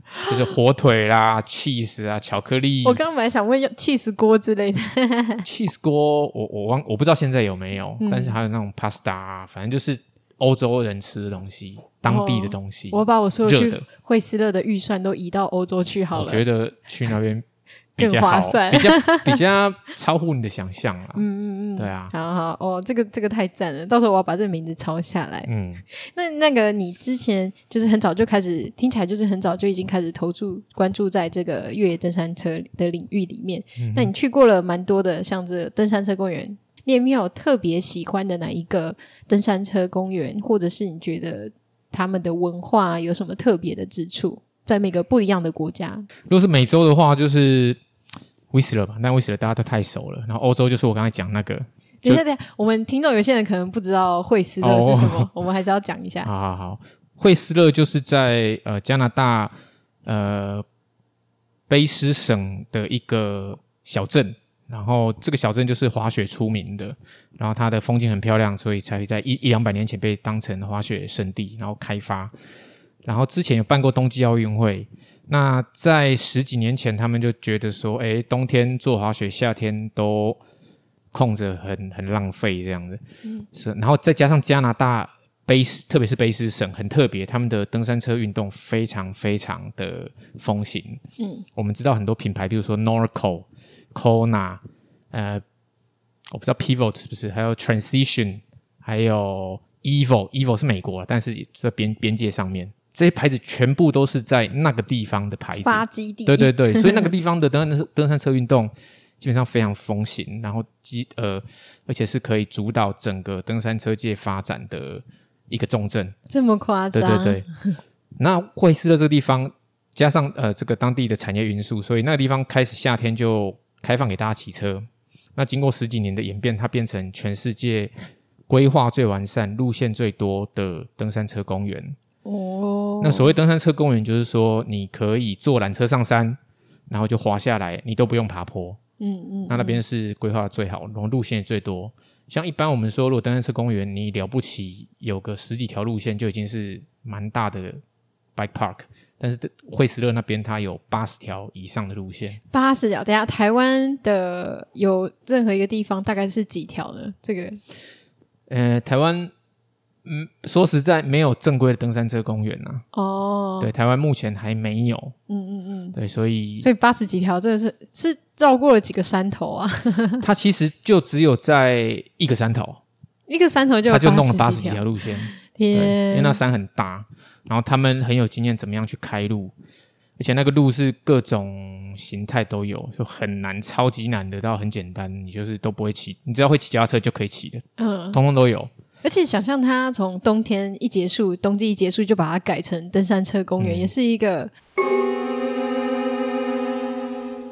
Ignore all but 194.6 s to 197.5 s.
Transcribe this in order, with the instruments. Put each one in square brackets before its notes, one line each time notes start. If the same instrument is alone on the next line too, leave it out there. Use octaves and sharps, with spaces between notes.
[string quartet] B3 C4 G#4 [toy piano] G4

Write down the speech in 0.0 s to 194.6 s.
就是火腿啦、cheese 啊、巧克力。我刚刚本来想问要 cheese 锅之类的。cheese 锅，我我忘，我不知道现在有没有，嗯、但是还有那种 pasta，啊，反正就是 欧洲人吃的东西，当地的东西。哦、我把我所有去惠斯勒的预算都移到欧洲去好了。我觉得去那边。更划算，比较比较超乎你的想象了。嗯嗯嗯，对啊，好好哦，这个这个太赞了，到时候我要把这个名字抄下来。嗯，那那个你之前就是很早就开始，听起来就是很早就已经开始投注关注在这个越野登山车的领域里面。嗯、那你去过了蛮多的，像这登山车公园，你有没有特别喜欢的哪一个登山车公园，或者是你觉得他们的文化有什么特别的之处，在每个不一样的国家？如果是美洲的话，就是。威斯勒吧，但威斯勒大家都太熟了。然后欧洲就是我刚才讲那个。等一下，等一下，我们听众有些人可能不知道惠斯勒是什么，哦、我们还是要讲一下。好好好，惠斯勒就是在呃加拿大呃卑诗省的一个小镇，然后这个小镇就是滑雪出名的，然后它的风景很漂亮，所以才会在一一两百年前被当成滑雪圣地，然后开发。然后之前有办过冬季奥运会。那在十几年前，他们就觉得说，哎，冬天做滑雪，夏天都空着很，很很浪费这样子。嗯，是。然后再加上加拿大卑斯，特别是卑斯省很特别，他们的登山车运动非常非常的风行。嗯，我们知道很多品牌，比如说 Norco、Kona，呃，我不知道 Pivot 是不是，还有 Transition，还有 Evo，Evo 是美国，但是在边边界上面。这些牌子全部都是在那个地方的牌子，发基地。对对对，所以那个地方的登山登山车运动基本上非常风行，然后基呃，而且是可以主导整个登山车界发展的一个重镇。这么夸张？对对对。那惠斯勒这个地方，加上呃这个当地的产业因素，所以那个地方开始夏天就开放给大家骑车。那经过十几年的演变，它变成全世界规划最完善、路线最多的登山车公园。哦，那所谓登山车公园，就是说你可以坐缆车上山，然后就滑下来，你都不用爬坡。嗯嗯，嗯，那那边是规划的最好，然后路线也最多。像一般我们说，如果登山车公园，你了不起有个十几条路线，就已经是蛮大的 bike park。但是惠斯勒那边它有八十条以上的路线，八十条。等下台湾的有任何一个地方大概是几条呢？这个，呃，台湾。嗯，说实在，没有正规的登山车公园呐、啊。哦，对，台湾目前还没有。嗯嗯嗯，对，所以所以八十几条，这个是是绕过了几个山头啊？它其实就只有在一个山头，一个山头就他就弄了八十几条路线。天，因为那山很大，然后他们很有经验，怎么样去开路，而且那个路是各种形态都有，就很难，超级难的到很简单，你就是都不会骑，你只要会骑脚踏车就可以骑的。嗯，通通都有。而且想象它从冬天一结束，冬季一结束就把它改成登山车公园，嗯、也是一个